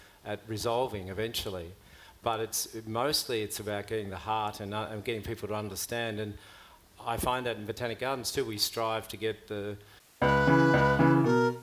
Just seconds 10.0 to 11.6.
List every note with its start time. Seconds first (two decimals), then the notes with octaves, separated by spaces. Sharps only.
10.22 C#2 B4
10.47 C#3 E3
10.74 C#2
10.99 C#3 E3
11.24 B2 A#4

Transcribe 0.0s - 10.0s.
at resolving eventually. But it's mostly it's about getting the heart and, uh, and getting people to understand. And I find that in Botanic Gardens too, we strive to get the,